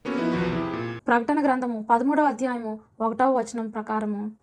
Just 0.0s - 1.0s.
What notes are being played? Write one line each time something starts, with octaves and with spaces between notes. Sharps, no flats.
A#3 B3 C#4 F#4 A4
F3 B3 D#4 E4
B1 E2 F3 F#4 B4
C3 E4 G4 G#4
A#2